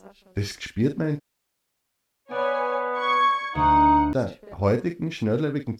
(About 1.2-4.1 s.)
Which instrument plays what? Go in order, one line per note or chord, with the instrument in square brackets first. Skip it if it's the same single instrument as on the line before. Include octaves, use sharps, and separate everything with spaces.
[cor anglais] B3 [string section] B4 C#5 G#5 [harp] D5
[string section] C#6 G#6
[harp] D2 [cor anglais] D#4 [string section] F#5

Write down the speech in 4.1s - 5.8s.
der heutigen, schnelllebigen